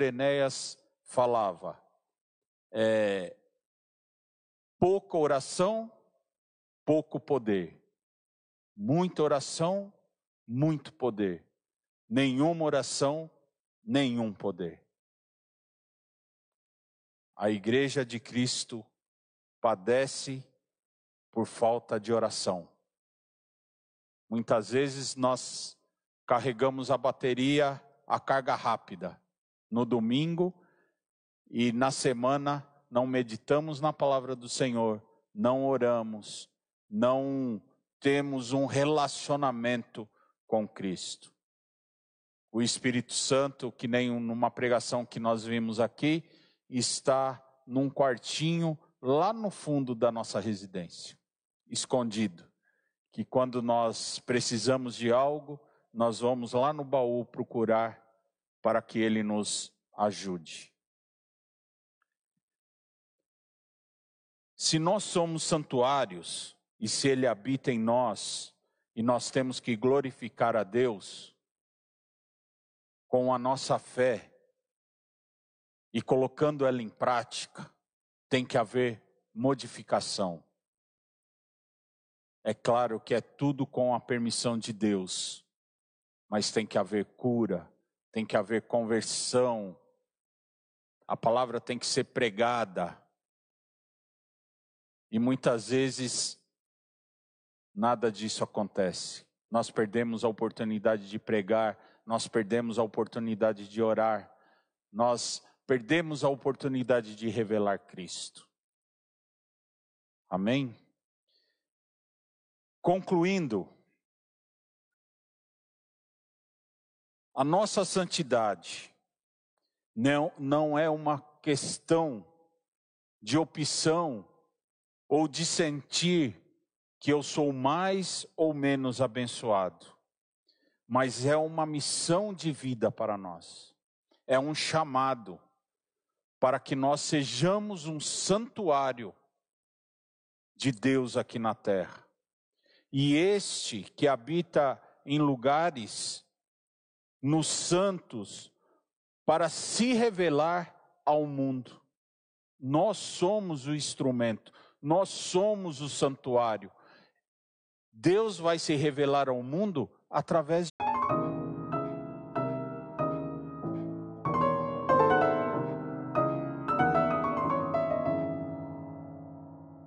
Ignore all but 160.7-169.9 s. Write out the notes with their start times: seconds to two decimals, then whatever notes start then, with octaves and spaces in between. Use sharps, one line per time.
160.80 G#5
160.87 A5
160.94 C6
161.02 C#6
161.08 E1 D#2 C#3 E3 D#5 D#6
161.72 C#2 C#3 E3 E5 E6
162.36 C2 C3 D#3 E5 E6
162.99 D#2 C#3 E3 D#5 D#6
163.62 A1 A2 E3
164.25 E1 E2 D#3 C#6
164.34 C6
164.41 C#5 C#6
164.89 G#1 G#2 D#3 C5 C6
164.99 A4 A5
165.10 F#5 F#6
165.21 E5 E6
165.52 C2 C3 D#3
166.15 C#2 C#3 E3 D#5 D#6
166.68 E6
166.79 F#1 E2 D#3 F#5 F#6
166.95 E5 E6
167.10 D#6
167.24 C#6
167.37 C6
167.42 G#1 F#2 E3
167.50 C#5 C#6
167.74 E5
167.90 D#5
168.05 G#1 F#2 C#3 E3 E5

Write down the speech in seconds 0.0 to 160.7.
Enéas falava é, pouca oração, pouco poder. Muita oração, muito poder. Nenhuma oração, nenhum poder. A igreja de Cristo padece por falta de oração. Muitas vezes nós carregamos a bateria a carga rápida no domingo e na semana não meditamos na palavra do Senhor, não oramos, não temos um relacionamento com Cristo. O Espírito Santo, que nem numa pregação que nós vimos aqui, está num quartinho lá no fundo da nossa residência, escondido. Que quando nós precisamos de algo, nós vamos lá no baú procurar para que ele nos ajude. Se nós somos santuários, e se Ele habita em nós, e nós temos que glorificar a Deus com a nossa fé e colocando ela em prática, tem que haver modificação. É claro que é tudo com a permissão de Deus, mas tem que haver cura, tem que haver conversão, a palavra tem que ser pregada. E muitas vezes Nada disso acontece. Nós perdemos a oportunidade de pregar, nós perdemos a oportunidade de orar, nós perdemos a oportunidade de revelar Cristo. Amém? Concluindo, a nossa santidade não, não é uma questão de opção ou de sentir que eu sou mais ou menos abençoado, mas é uma missão de vida para nós, é um chamado para que nós sejamos um santuário de Deus aqui na terra. E este que habita em lugares, nos santos, para se revelar ao mundo. Nós somos o instrumento, nós somos o santuário. Deus vai se revelar ao mundo através